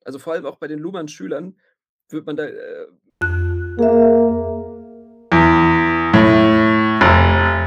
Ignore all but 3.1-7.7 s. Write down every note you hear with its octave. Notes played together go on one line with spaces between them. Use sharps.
F2 F#6
A#3 G#4 E5
E2
A2
F1